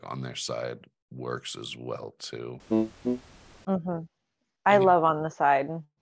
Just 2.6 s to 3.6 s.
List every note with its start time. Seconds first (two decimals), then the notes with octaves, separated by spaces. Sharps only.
2.71 A2
3.06 B2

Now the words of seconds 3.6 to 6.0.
Mhm. I And you- love on the side.